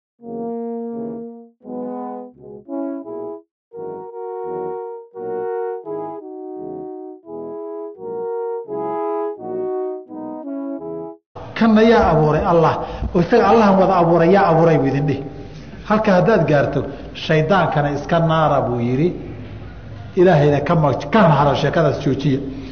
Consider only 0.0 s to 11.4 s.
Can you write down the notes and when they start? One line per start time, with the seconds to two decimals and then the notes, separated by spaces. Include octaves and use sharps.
0.22 E2 C#3 F#3 A#3
0.93 D#2 C#3 E3
1.63 G#1 G#2 F#3 G#3 B3
2.33 C#2 B2 G#3
2.68 C#4 E4
3.04 B1 A#2 F#3 E4 G#4
3.74 G#1 F#2 E3 G#3 F#4 A#4
4.09 F#4 A#4
4.44 E2 D#3 F#3
5.15 B1 A#2 F#3 F#4 A#4
5.85 G#1 G#2 D#3 E4 G#4
6.20 D#4 F#4
6.56 E2 C#3 E3 G#3
7.26 E2 B2 G#3 E4 G#4
7.96 A#1 G#2 F#3 F#4 A#4
8.67 C#2 C#3 F#3 E4 G#4
9.37 A#1 A#2 F#3 D#4 F#4
10.08 B1 A#2 G#3 B3 D#4
10.43 C#4 E4
10.79 E2 C#3 E3 E4 G#4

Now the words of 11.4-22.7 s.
Kanna yaa abuuray allah. Isaga allahan wada abuuray yaa abuuray buu idin dhihi. Halka haddaad gaarto shaydaankana iska naara buu yidhi. Ilaahayna kama ka haro sheekadaas joojiya.